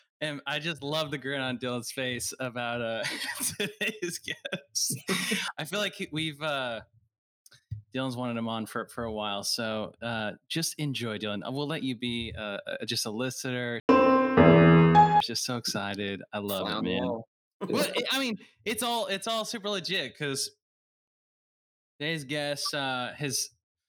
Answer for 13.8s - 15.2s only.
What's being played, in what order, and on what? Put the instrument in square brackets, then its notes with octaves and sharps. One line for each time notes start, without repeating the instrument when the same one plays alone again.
[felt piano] C4
E2
G#5